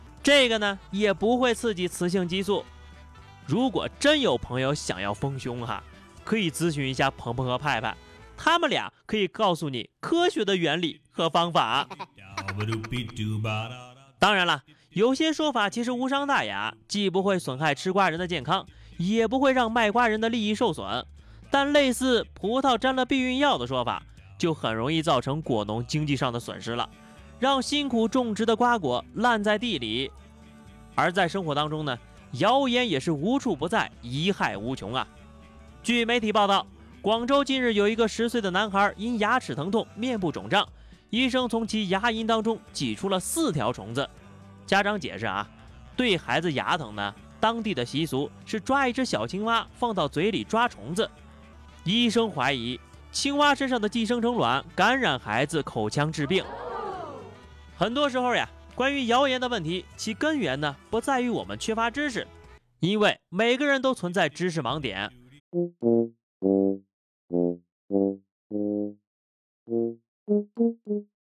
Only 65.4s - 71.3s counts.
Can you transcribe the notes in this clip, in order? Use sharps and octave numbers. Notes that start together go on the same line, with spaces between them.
F3
A#2
G2
F2
G2
G#2
A#2
G#3
A#3
G#3